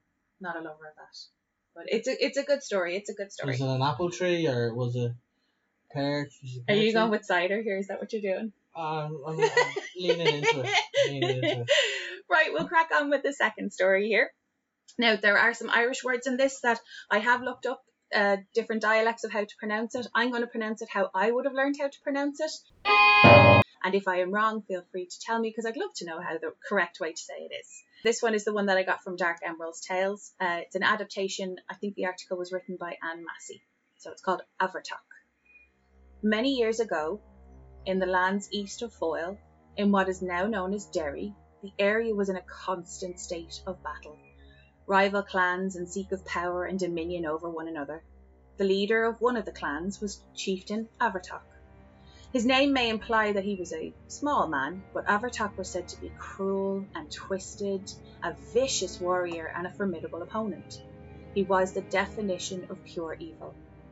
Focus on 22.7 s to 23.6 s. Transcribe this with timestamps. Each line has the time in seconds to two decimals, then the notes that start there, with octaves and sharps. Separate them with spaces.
22.85 G#4 C6
23.24 C#2 G2 A#2